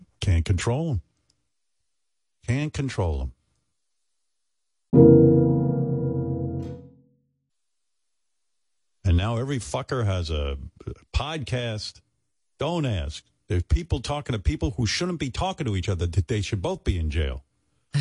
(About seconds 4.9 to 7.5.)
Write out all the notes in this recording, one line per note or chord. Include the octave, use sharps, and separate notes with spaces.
F1 C#3 E3 B3 A#4